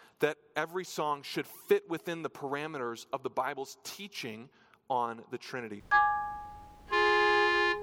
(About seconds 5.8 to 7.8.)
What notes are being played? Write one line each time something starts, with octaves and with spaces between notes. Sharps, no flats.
G#5 D6 G#6
F4 G#4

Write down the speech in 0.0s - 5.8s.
that every song should fit within the parameters of the Bible's teaching on the Trinity.